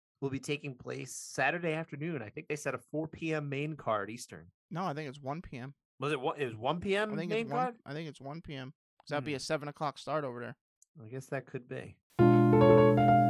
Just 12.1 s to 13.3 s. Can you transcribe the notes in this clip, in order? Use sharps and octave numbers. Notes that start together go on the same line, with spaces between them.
B2 G#3 D4 F4
A4
C#5
A4
C#5
F5
F5